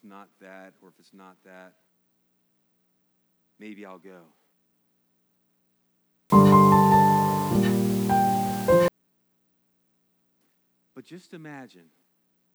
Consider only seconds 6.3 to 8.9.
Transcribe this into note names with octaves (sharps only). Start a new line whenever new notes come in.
G2 D3 G3 C6
C6
A5
A5
A#2 G3
G5
F3 C5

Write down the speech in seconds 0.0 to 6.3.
not that, or if it's not that, maybe I'll go.